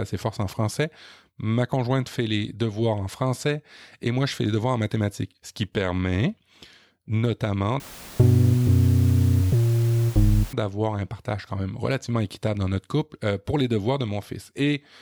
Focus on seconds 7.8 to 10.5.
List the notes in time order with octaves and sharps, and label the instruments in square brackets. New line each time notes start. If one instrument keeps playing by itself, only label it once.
[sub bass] G2 [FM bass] B2
[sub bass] F#2
A#2
[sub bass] E1 [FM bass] G#2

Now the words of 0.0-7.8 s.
a ses forces en français. Ma conjointe fait les devoirs en français et moi je fais les devoirs en mathématiques, ce qui permet notamment